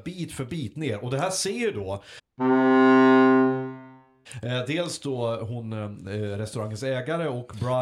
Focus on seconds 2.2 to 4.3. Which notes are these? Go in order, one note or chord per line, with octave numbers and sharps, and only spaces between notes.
C3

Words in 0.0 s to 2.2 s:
bit för bit ner. Och det här ser ju då,